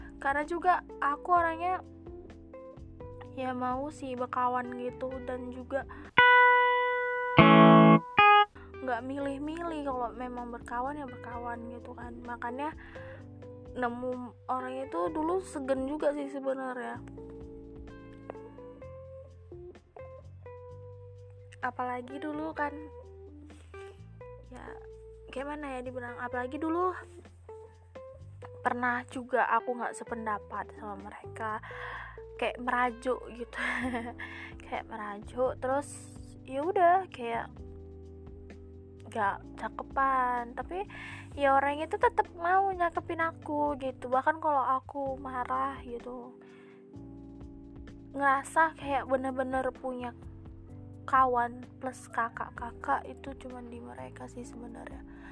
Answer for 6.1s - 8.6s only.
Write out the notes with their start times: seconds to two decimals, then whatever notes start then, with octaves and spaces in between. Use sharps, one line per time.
6.18 B4
7.39 E3 A3 C#4
8.19 G#4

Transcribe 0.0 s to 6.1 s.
karena juga aku orangnya ya mau sih berkawan gitu dan juga